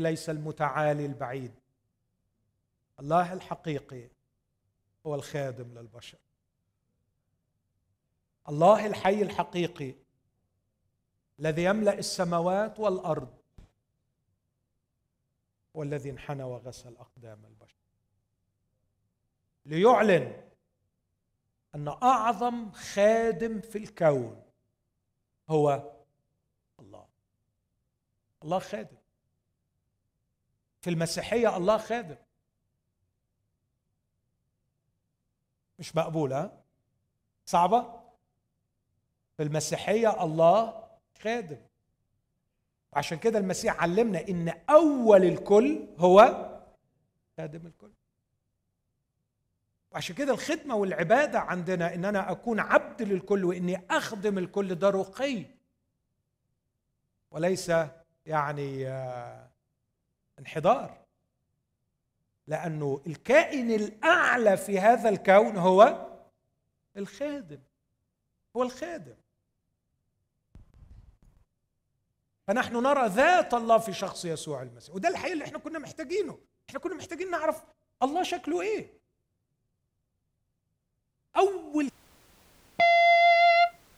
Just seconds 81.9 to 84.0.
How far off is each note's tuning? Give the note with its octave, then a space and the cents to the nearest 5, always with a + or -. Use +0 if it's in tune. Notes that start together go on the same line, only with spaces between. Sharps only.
F5 -30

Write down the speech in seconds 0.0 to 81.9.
ليس المتعالي البعيد. الله الحقيقي هو الخادم للبشر. الله الحي الحقيقي الذي يملأ السماوات والأرض هو الذي انحنى وغسل أقدام البشر. ليعلن أن أعظم خادم في الكون هو الله. الله خادم. في المسيحية الله خادم. مش مقبوله صعبة؟ في المسيحيه الله خادم. عشان كده المسيح علمنا إن أول الكل هو خادم الكل. وعشان كده الخدمة والعبادة عندنا إن أنا أكون عبد للكل وإني أخدم الكل ده رقي. وليس يعني آه، انحدار. لأنه الكائن الأعلى في هذا الكون هو الخادم. هو الخادم. فنحن نرى ذات الله في شخص يسوع المسيح. وده الحقيقة اللي إحنا كنا محتاجينه. إحنا كنا محتاجين نعرف الله شكله إيه. أول